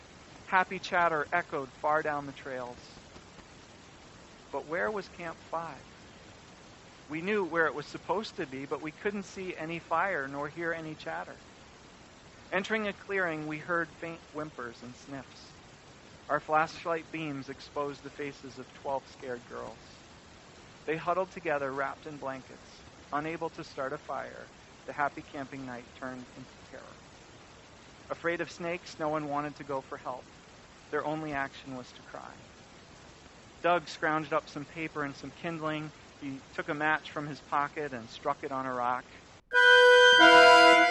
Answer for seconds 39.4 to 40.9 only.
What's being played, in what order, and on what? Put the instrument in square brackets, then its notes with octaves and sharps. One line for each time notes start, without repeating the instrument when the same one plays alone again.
[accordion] B4 [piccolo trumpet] G6
[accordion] E4 B4 [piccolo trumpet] F5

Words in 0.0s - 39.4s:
Happy chatter echoed far down the trails. But where was Camp 5? We knew where it was supposed to be, but we couldn't see any fire nor hear any chatter. Entering a clearing, we heard faint whimpers and sniffs. Our flashlight beams exposed the faces of 12 scared girls. They huddled together, wrapped in blankets, unable to start a fire. The happy camping night turned into terror. Afraid of snakes, no one wanted to go for help. Their only action was to cry. Doug scrounged up some paper and some kindling. He took a match from his pocket and struck it on a rock.